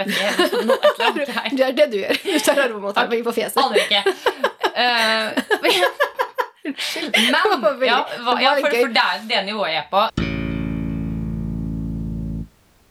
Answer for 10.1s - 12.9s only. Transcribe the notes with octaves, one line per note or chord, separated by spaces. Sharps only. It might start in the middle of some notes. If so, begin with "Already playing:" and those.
A1 F#2 C#3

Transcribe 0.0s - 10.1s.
Jeg vet ikke, noe, et eller annet. Det er det du gjør. Du tar aromaterapi på fjeset. Aner ikke. Uh, men var veldig- ja, hva, ja, for, for det er det nivået jeg er på.